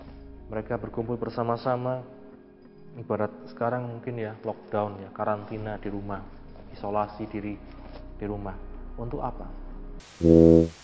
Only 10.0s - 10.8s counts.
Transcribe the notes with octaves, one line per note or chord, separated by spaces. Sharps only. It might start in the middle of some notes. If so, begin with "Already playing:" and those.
E2